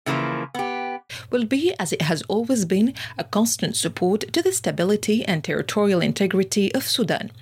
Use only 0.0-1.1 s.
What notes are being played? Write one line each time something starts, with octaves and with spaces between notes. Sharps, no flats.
C#3 E3 F3 A3 A#3
B3 G4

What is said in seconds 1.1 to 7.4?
will be, as it has always been, a constant support to the stability and territorial integrity of Sudan.